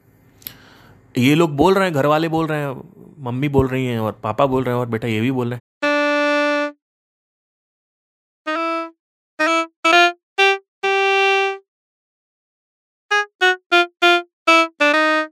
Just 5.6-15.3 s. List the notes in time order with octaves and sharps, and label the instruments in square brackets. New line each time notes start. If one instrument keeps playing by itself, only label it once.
[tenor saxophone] D4
D#4
E4
D#4
E4
E4
F4
G4
G4
G#4
F#4
F4
F4
E4
D4
D#4